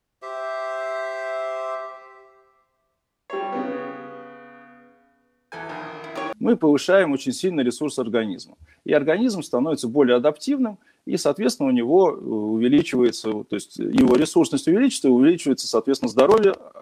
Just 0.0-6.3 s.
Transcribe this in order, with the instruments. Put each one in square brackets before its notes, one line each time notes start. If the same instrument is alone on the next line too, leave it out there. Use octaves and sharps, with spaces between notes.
[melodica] G4 C5 E5
[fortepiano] G3 C#5
C#3 B3
E2 A4 G#5
A#1 D#3
[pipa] E4
[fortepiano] D#3 E3 [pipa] G4 C#5